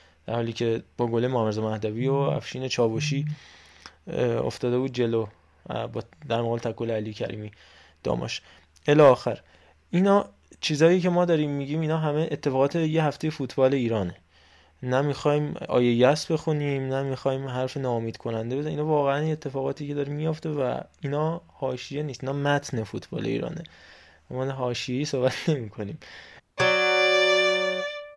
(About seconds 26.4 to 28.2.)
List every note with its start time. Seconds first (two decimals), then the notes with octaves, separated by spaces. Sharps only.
26.60 F#3 D5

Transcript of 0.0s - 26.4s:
در حالی که با گل مامرز مهدوی و افشین چاوشی افتاده بود جلو. با در مقابل تکل علی کریمی داماش. الی آخر. اینا چیزایی که ما داریم میگیم اینا همه اتفاقات یه هفته فوتبال ایرانه. نه می‌خوایم آیه یس بخونیم نه می‌خوایم حرف ناامید کننده بزنیم. اینا واقعا اتفاقاتی که داره میافته و اینا حاشیه نیست اینا متن فوتبال ایرانه. ما حاشیه‌ای صحبت نمی کنیم